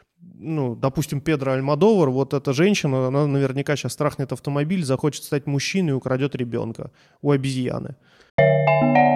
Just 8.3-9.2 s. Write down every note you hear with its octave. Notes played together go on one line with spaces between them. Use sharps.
D3 C#5 E5
E5 G#5
B3
D5 F#5